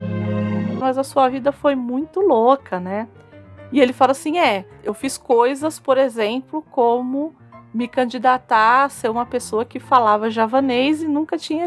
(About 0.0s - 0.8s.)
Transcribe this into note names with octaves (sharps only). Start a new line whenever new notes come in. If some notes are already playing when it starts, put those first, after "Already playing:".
Already playing: G#2 F3 G#3 C5
A#5
G3 A#3 C#6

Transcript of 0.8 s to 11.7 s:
mas a sua vida foi muito louca, né? E ele fala assim: É, eu fiz coisas, por exemplo, como me candidatar a ser uma pessoa que falava javanês e nunca tinha